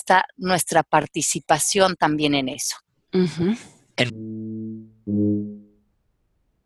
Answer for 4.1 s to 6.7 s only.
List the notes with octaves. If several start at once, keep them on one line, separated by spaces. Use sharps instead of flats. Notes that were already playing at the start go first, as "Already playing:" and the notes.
Already playing: A2
G#2